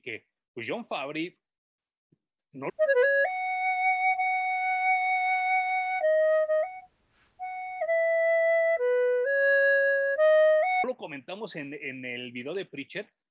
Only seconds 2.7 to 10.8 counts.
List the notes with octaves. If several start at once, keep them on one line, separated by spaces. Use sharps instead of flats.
D#5
C#5
B4
C#5
F#5
F#5
D#5
D#5
F#5
F#5
D#5
E5
B4
C#5
D#5
F#5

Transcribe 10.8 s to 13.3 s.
lo comentamos en, en el video de Preacher,